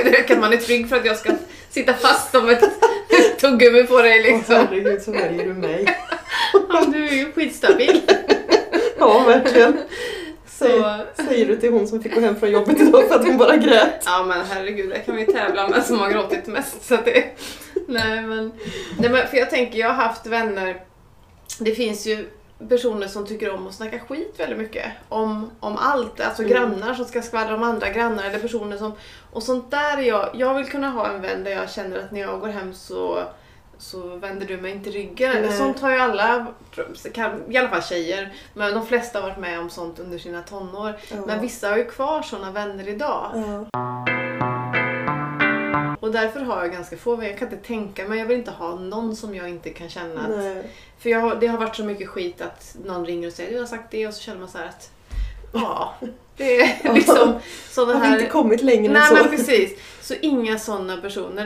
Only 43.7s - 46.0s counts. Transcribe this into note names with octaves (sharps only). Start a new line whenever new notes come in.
B2
B3 E4 A4 C5
B2
B3 E4 A4 C5
D3
A3 D4 G4
D3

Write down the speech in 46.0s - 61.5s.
Och därför har jag ganska få vänner. Jag kan inte tänka mig, jag vill inte ha någon som jag inte kan känna att... Nej. För jag, det har varit så mycket skit att någon ringer och säger du har sagt det och så känner man så här att ja, det är liksom sådana Har vi här... inte kommit längre än Nej så? men precis. Så inga sådana personer.